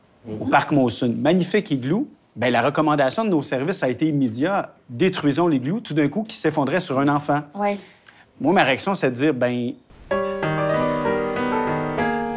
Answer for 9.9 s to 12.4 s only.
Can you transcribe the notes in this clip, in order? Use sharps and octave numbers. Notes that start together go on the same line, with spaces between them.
G3 C#5
D#3
D5
B3 D#5
D5
G3 A#4
B3
A4
D#3
A#3 G#4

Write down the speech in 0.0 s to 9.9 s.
au parc Monsun. Magnifique igloo. Bien, la recommandation de nos services a été immédiate. Détruisons l'igloo, tout d'un coup, qui s'effondrait sur un enfant. Oui. Moi, ma réaction, c'est de dire, ben,